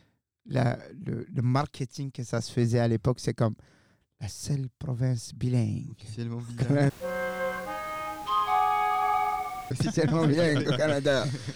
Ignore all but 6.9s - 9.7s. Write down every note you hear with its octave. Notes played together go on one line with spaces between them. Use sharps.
F#3 C5
D#4 G#5
G#4 C6 D#6
F#5 G#5 D6